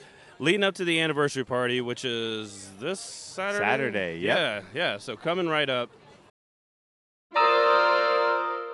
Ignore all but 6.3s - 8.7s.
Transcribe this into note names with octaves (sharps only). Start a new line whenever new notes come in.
F4 A#4 C5 D5 A#5 D#6 E6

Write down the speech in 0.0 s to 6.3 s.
leading up to the anniversary party, which is this Saturday. Saturday, yep. Yeah, yeah. So coming right up.